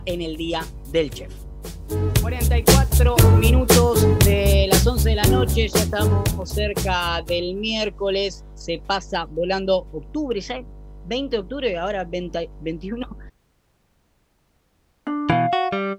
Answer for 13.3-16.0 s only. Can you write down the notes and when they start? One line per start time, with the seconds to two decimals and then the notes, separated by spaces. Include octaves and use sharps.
15.07 D4
15.30 B2 E3 F5
15.53 F#4
15.72 G3